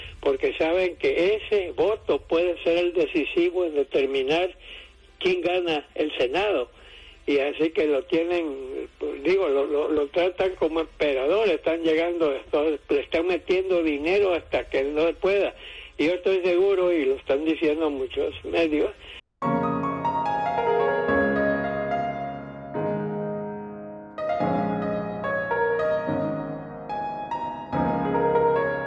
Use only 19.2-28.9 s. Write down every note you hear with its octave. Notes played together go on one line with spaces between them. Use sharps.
F2 C#3 A#3 C#4 C#6
D#6
C#6
A#5
G#5
F5
A#4
G#4
C#5
A#4
C#2 C#3 G#3 C#4 C#5
D#5
F5
F5
G#2 D#3 G#3 D#4
D#5
F5
A#1 G#2 F3 G#3 C#4 G#5
D#5
C#5
A#4
D#5
G#1 G#2 D#3 C#4
G#5
A#5
C#2 C#3 F3 A#3 D#4 G#5
G#4
A#4
A#4
C#5